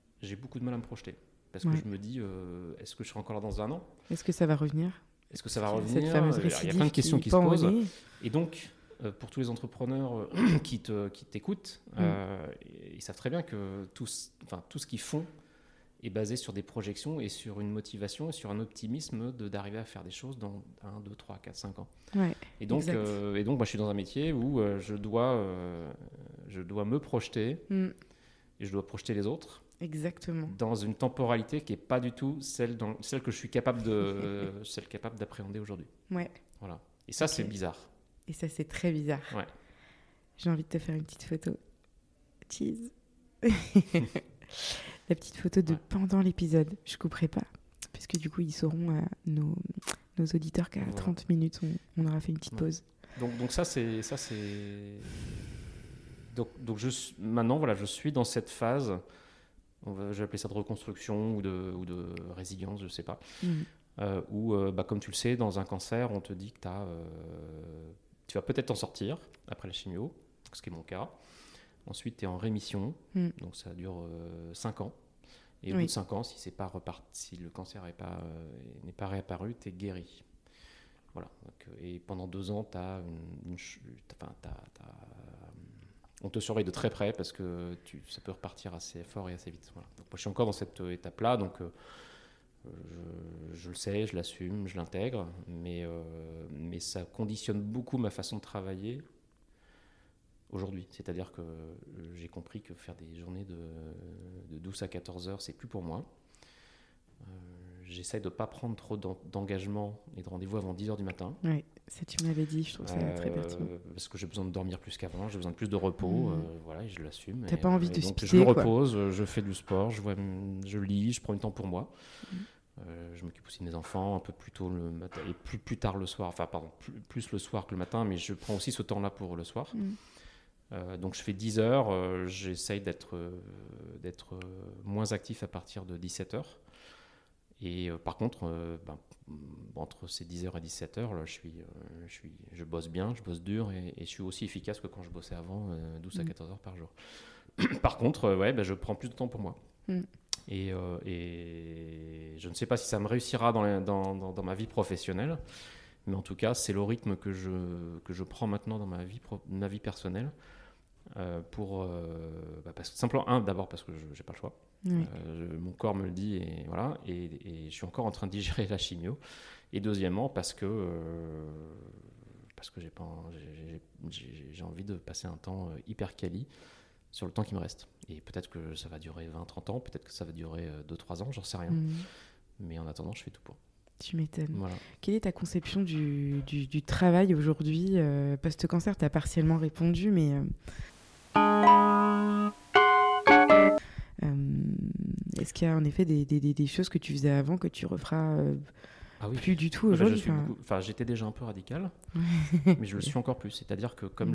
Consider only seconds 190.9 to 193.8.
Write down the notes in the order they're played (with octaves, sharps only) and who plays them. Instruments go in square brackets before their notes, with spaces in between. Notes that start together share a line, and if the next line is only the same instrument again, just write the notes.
[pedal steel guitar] G#3 [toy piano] D4 A5
[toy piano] F5 B5
[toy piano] G#4 [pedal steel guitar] F#5 C6
[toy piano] D4 G#4 A5 [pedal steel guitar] C#5 F#5
[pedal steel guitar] G3 D4 [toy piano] D#5 E6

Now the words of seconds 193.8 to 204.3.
euh, est-ce qu'il y a en effet des, des, choses que tu faisais avant que tu referas euh, ah oui plus du tout aujourd'hui Enfin, enfin j'étais déjà un peu radical mais je le suis encore plus c'est à dire que comme Mm.